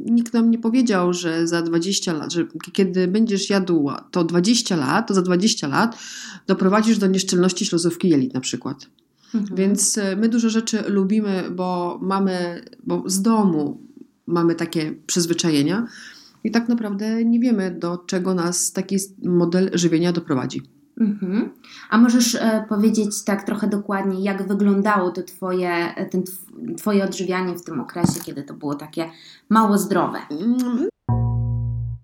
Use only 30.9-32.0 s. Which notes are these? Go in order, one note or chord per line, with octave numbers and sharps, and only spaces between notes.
B1 A#2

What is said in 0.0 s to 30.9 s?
nikt nam nie powiedział, że za 20 lat, że kiedy będziesz jadł to 20 lat, to za 20 lat doprowadzisz do nieszczelności śluzówki jelit na przykład. Mhm. Więc e, my dużo rzeczy lubimy, bo mamy, bo z domu mamy takie przyzwyczajenia i tak naprawdę nie wiemy, do czego nas taki model żywienia doprowadzi. Mhm. A możesz e, powiedzieć tak trochę dokładniej, jak wyglądało to twoje, e, ten, twoje odżywianie w tym okresie, kiedy to było takie mało zdrowe? Mm,